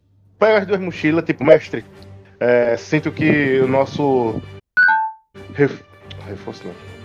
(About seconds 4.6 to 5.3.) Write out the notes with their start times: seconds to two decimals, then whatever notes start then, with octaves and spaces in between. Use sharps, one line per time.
4.77 F#6
4.83 G6
4.88 A5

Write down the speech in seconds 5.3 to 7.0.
Ref... Reforço não.